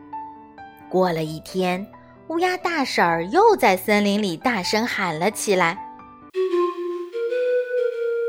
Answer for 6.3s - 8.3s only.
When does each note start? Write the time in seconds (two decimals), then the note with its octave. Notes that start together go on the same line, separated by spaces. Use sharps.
6.35 F#4
6.50 F4
7.13 A#4
7.29 B4
7.77 A#4
7.92 A#4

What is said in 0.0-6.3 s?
过了一天，乌鸦大婶儿又在森林里大声喊了起来